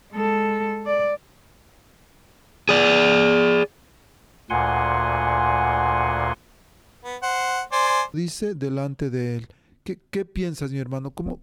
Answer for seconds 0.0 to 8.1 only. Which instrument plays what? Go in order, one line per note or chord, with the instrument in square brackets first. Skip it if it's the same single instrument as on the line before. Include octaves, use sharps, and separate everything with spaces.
[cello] G#3 A4
D5
[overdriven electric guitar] G#4 D5
[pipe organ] D2 A#2 F#5 G#5 C6
[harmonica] B3
C5 F#5
C5 D5 G#5